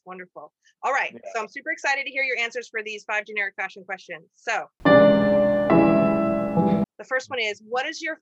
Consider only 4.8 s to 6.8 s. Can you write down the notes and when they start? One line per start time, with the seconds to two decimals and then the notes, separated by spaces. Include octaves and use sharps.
4.85 C#2 C3 E3 D4 D5
5.70 C#2 C3 E3 E4 E5
6.55 G#2 E3 G3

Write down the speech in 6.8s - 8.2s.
the first one is What is your